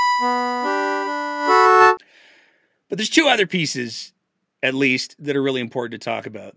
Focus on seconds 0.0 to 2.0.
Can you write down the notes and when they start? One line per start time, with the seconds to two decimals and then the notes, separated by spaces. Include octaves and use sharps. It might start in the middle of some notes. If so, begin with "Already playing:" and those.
Already playing: B5
0.21 B3
0.63 D4 G4
1.05 D4
1.47 F#4 A4
1.80 A5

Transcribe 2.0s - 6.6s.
But there's two other pieces at least that are really important to talk about.